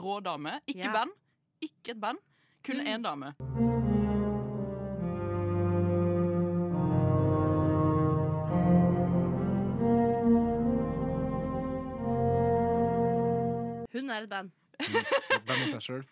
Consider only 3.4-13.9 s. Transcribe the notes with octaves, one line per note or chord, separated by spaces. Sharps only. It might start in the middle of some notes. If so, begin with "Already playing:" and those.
Already playing: D2 C3
A#3
G#3
G3
G1 G2 F3
G1 F2 C3 D#3
G1 F2 C3 F3
F3
G3
A#3
F1 D#2 A#3
C4
F1 F2 C3 A#3